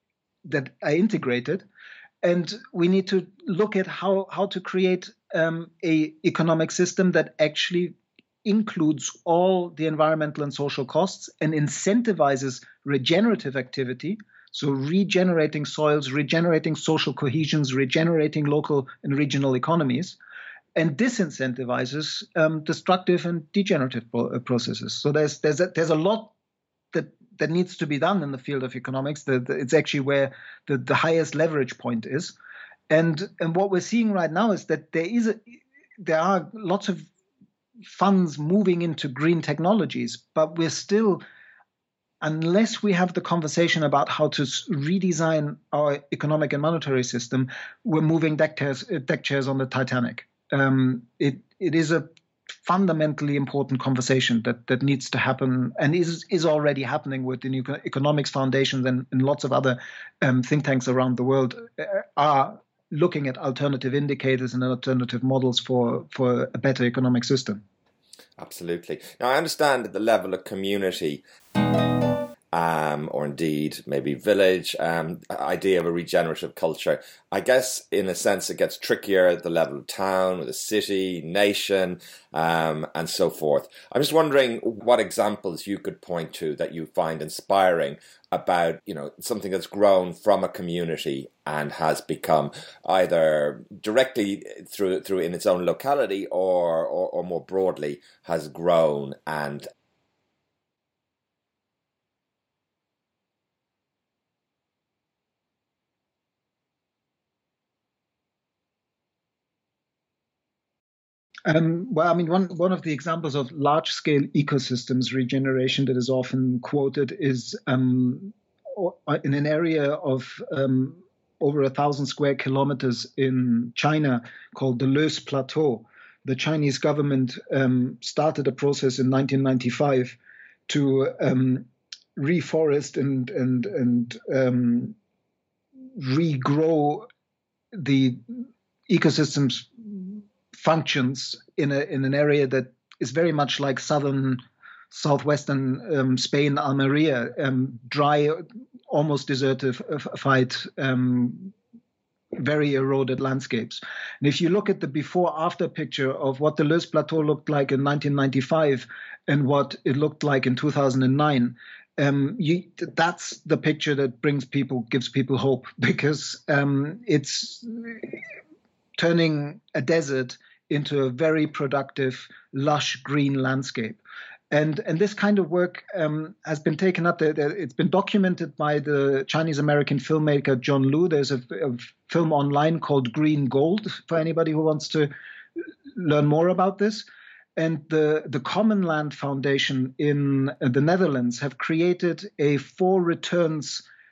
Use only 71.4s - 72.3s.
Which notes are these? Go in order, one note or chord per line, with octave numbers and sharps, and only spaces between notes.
E2 B2 G#3 D#4 D#5
E5
D#4 D#5
D4 D5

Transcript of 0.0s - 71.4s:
that are integrated, and we need to look at how how to create um, a economic system that actually includes all the environmental and social costs and incentivizes regenerative activity. So, regenerating soils, regenerating social cohesions, regenerating local and regional economies, and disincentivizes um, destructive and degenerative processes. So, there's there's a, there's a lot that that needs to be done in the field of economics. The, it's actually where the, the highest leverage point is. And and what we're seeing right now is that there is a, there are lots of funds moving into green technologies, but we're still unless we have the conversation about how to redesign our economic and monetary system, we're moving deck chairs, deck chairs on the Titanic. Um, it it is a fundamentally important conversation that, that needs to happen and is is already happening with the new economics foundations and, and lots of other um, think tanks around the world uh, are looking at alternative indicators and alternative models for for a better economic system. Absolutely. Now I understand at the level of community